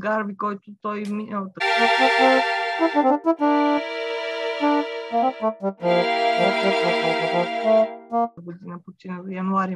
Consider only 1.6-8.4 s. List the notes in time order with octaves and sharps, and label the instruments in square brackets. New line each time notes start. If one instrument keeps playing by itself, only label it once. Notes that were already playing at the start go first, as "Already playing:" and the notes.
Already playing: [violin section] G4 A#4 F5 A5
[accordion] A#3
C4
C4
E4
D4
C4
D4
E4
[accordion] D4 [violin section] E4 A#4 D5
[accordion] D4
A#3
C4
A3
G3
[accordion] F3 [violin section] A#3 E4 G4 A#4 F5
[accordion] F3
G3
G3
F3
E3
E3
F3
A3
A#3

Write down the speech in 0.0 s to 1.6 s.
Гарви, който той миналата